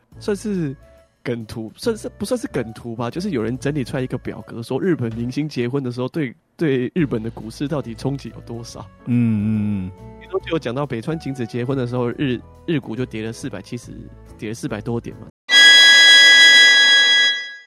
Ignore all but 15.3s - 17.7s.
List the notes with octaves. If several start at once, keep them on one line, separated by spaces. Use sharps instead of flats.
G#6 B6